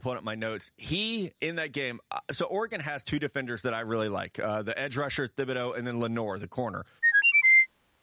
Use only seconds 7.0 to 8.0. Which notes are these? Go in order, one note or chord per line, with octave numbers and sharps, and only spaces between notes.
A#6
G#6
F7
D7
C7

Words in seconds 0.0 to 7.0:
pulling up my notes. He in that game. Uh, so Oregon has two defenders that I really like: uh, the edge rusher Thibodeaux, and then Lenoir, the corner.